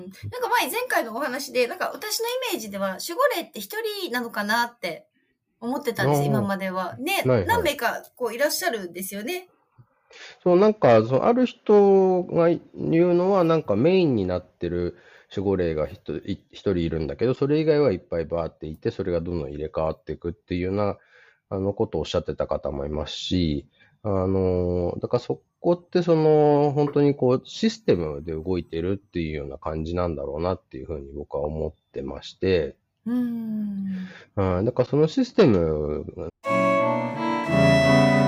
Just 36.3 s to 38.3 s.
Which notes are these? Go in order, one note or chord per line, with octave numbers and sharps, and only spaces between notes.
A#2 F#3 C#4 E4 C#5
B2 A#3 D4
D3 A#3 E4
E2 C#3 E3 G3 E5
C#3 G3 B3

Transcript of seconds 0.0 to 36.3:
なんか前、前回のお話で、なんか私のイメージでは、守護霊って一人なのかなって思ってたんです、今までは。ね、はいはい何名かこういらっしゃるんですよね。そう、なんか、そうある人が言うのは、なんかメインになってる守護霊が一人い一人いるんだけど、それ以外はいっぱいバーっていて、それがどんどん入れ替わっていくっていうような、あの、ことをおっしゃってた方もいますし、あの、だからそこってその、本当にこう、システムで動いてるっていうような感じなんだろうなっていうふうに僕は思ってまして、うーん。うん、だからそのシステム